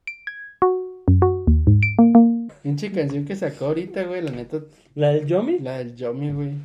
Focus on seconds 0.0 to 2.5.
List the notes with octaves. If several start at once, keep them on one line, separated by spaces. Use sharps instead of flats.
D7
G#6
F#4
F#2
F#4
D#2
G#2
D7
A#3
A#3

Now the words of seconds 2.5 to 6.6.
Pinche canción que sacó ahorita, güey, la neta, ¿La del Yomi? la del Yomi, güey.